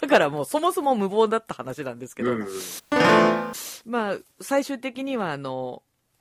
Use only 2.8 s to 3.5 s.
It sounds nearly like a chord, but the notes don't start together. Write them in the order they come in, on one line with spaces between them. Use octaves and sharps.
D4 B3 E3 F3 A3